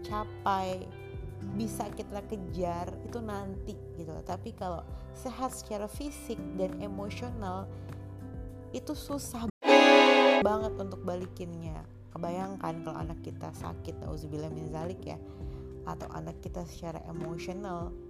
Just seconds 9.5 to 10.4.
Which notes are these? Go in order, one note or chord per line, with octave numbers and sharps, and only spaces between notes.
C4 D4 E4 G#4 C#5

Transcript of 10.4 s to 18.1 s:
banget untuk balikinnya. Kebayangkan kalau anak kita sakit nauzubillah min zalik ya atau anak kita secara emosional